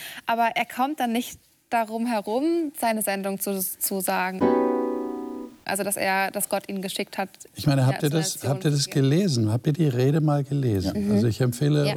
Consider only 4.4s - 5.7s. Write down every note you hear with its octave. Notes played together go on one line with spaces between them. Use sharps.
B3 C#4 D#4 F#4 G4 B4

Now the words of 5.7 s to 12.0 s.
Also, dass er, dass Gott ihn geschickt hat. Ich meine, habt ihr das, habt ihr das gelesen? Habt ihr die Rede mal gelesen? Also ich empfehle Ja.